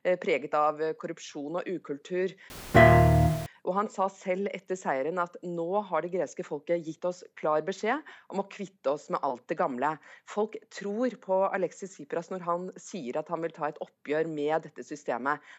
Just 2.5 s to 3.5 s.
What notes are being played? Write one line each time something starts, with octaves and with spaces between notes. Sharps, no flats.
D#2 A#2 A#3 F4 E5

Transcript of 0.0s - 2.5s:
eh, preget av korrupsjon og ukultur.